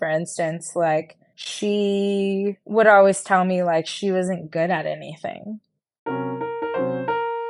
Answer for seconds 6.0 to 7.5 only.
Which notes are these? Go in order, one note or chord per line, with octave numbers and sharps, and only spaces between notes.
C3 F#3 C#4 A#4
A#4
A#4
C3 F#3 C#4 C5
A#4